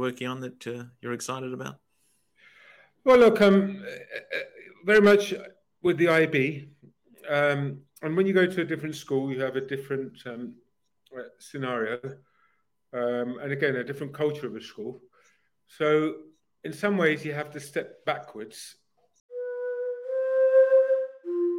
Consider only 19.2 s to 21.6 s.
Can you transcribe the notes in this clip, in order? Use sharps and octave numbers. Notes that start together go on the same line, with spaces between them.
B4
C5
F4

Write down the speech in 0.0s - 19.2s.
working on that uh, you're excited about? Well, look, um, very much with the IB. Um, and when you go to a different school, you have a different um, scenario. Um, and again, a different culture of a school. So, in some ways, you have to step backwards